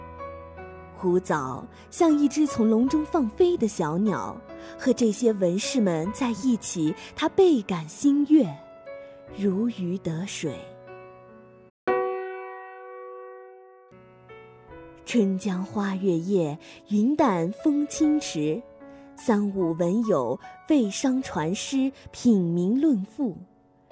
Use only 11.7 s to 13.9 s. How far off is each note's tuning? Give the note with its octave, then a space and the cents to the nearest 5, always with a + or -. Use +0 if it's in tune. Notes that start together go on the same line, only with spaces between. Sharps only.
F#4 +30 B4 +0